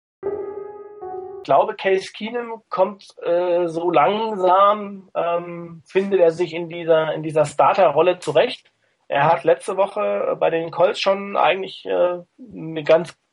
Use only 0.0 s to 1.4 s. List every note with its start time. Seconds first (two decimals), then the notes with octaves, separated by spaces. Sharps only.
0.23 G4
0.26 G#4
1.02 F#4
1.11 G4